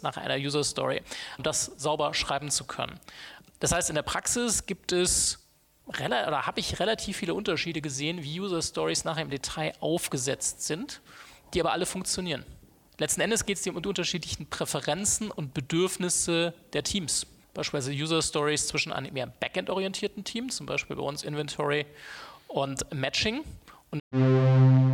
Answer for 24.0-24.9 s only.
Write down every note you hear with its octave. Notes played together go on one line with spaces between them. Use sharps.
C3